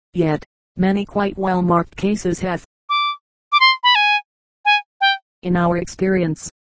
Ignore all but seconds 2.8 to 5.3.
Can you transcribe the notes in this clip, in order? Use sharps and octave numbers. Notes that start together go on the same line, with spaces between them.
D6
D6
C6
B5
G#5
G#5
G5